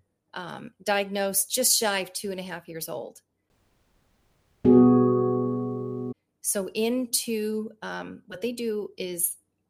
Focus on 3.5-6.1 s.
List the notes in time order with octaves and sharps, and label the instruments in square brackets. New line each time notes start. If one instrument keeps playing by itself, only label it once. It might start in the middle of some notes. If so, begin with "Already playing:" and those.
[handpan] B2 G3 B3 F#4 G#4